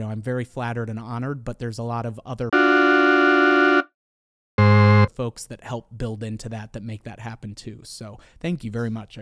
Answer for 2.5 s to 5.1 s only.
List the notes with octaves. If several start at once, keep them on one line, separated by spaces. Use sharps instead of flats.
D4 F4 F#4
G#2 C5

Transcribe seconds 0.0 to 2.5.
know I'm very flattered and honored. But there's a lot of other